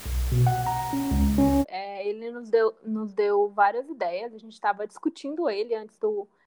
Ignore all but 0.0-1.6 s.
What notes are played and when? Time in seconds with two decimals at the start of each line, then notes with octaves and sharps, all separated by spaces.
0.06 B1
0.32 B2
0.47 F#5
0.67 A#5
0.93 C#4
1.11 C#2
1.38 C#4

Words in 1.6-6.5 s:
É, ele nos deu, nos deu várias ideias. A gente estava discutindo ele antes do